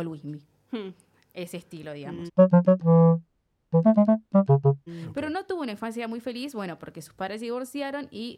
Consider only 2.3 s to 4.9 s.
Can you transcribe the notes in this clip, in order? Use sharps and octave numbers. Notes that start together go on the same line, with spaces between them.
F#3
F3
F#3
E3
E3
A3
G#3
A3
G3
C#3
C#3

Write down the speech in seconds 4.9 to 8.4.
Mm, Pero no tuvo una infancia muy feliz, bueno, porque sus padres se divorciaron y